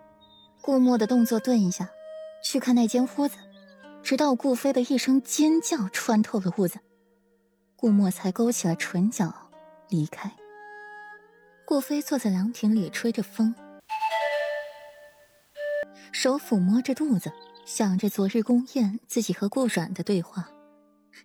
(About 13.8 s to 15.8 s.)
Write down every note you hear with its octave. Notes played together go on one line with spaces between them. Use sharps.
A5
A5
E5
D5
D5
D5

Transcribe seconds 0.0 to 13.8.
顾墨的动作顿一下，去看那间屋子，直到顾飞的一声尖叫穿透了屋子，顾墨才勾起了唇角离开。顾飞坐在凉亭里吹着风，